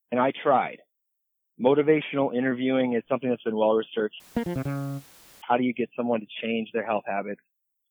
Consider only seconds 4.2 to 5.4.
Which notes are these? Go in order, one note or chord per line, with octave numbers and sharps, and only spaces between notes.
A#3
F3
C3
C#3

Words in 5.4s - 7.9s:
How do you get someone to change their health habits?